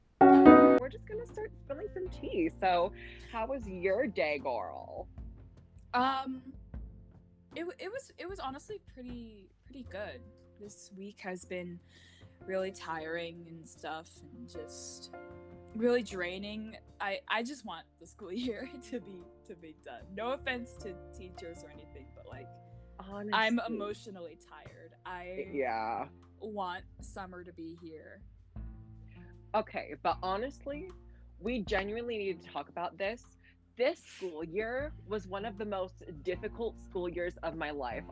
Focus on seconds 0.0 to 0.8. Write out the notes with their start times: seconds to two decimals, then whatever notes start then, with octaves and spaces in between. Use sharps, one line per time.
0.21 C#4 F#4
0.46 B3 D#4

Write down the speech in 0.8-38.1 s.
we're just gonna start spilling some tea. So how was your day, girl? Um, it it was it was honestly pretty pretty good. This week has been really tiring and stuff, and just really draining. I I just want the school year to be to be done. No offense to teachers or anything, but like Honestly. I'm emotionally tired. I Yeah. want summer to be here. Okay, but honestly, we genuinely need to talk about this. This school year was one of the most difficult school years of my life.